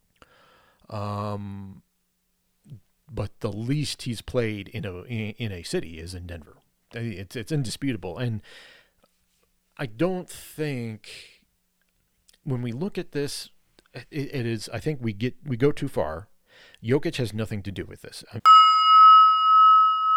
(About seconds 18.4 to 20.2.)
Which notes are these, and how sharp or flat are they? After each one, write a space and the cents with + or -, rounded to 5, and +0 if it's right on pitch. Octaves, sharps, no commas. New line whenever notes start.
E6 -45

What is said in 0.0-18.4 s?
Um, but the least he's played in a in, a city is in Denver. It's it's indisputable, and I don't think when we look at this it, it is. I think we get we go too far. Jokic has nothing to do with this.